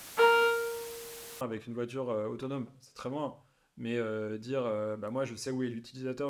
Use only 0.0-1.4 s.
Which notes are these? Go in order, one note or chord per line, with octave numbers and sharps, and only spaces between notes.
A#4